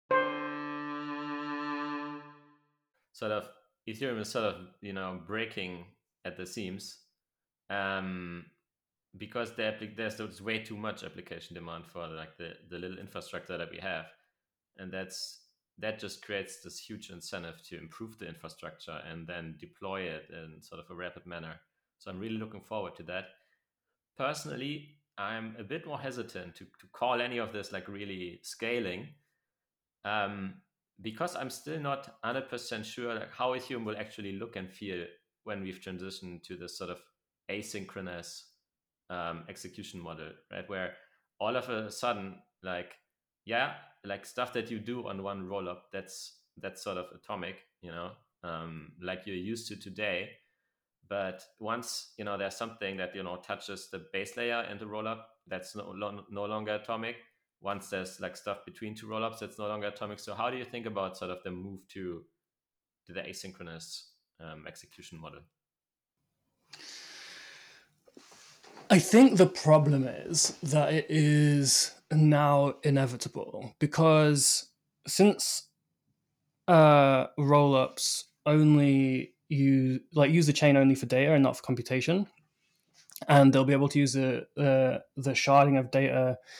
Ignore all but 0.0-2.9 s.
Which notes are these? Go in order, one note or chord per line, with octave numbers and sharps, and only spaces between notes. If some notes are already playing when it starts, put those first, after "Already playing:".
D3 C5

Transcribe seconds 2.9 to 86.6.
sort of Ethereum is sort of you know breaking at the seams. Um, because there's, there's way too much application demand for like the, the little infrastructure that we have and that's that just creates this huge incentive to improve the infrastructure and then deploy it in sort of a rapid manner. So i'm really looking forward to that. Personally i'm a bit more hesitant to, to call any of this like really scaling um, because i'm still not 100% sure like how ethereum will actually look and feel when we've transitioned to this sort of asynchronous um, execution model, right? Where all of a sudden, like, yeah, like stuff that you do on one rollup, that's that's sort of atomic, you know, um, like you're used to today. But once you know there's something that you know touches the base layer in the rollup, that's no, no longer atomic. Once there's like stuff between two rollups, that's no longer atomic. So how do you think about sort of the move to to the asynchronous um, execution model? I think the problem is that it is now inevitable because since uh, rollups only use like use the chain only for data and not for computation, and they'll be able to use the the, the sharding of data